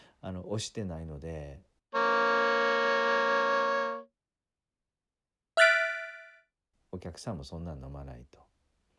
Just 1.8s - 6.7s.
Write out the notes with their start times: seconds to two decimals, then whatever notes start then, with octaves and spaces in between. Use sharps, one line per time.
1.95 A#3 C#5
5.57 E5 F6 F#6 A6 B6 D7